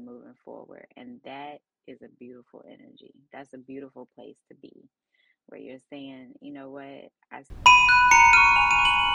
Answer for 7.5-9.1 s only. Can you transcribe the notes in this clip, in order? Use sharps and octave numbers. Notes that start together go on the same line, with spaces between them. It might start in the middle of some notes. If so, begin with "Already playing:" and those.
B5 D#7
F#6
A#5 C#7
C#6 F6 D#7
G#5 F7
D#7
C#6 F#6
F#7